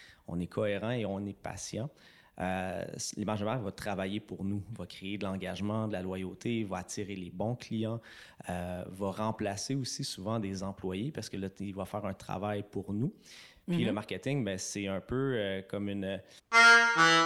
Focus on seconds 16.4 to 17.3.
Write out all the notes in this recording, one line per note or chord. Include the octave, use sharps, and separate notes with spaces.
A#3
E3